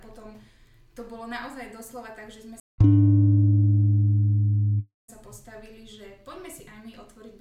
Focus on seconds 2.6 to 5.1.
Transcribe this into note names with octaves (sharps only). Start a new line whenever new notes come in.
G#2 D4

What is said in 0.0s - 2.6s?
potom to bolo naozaj doslova tak, že sme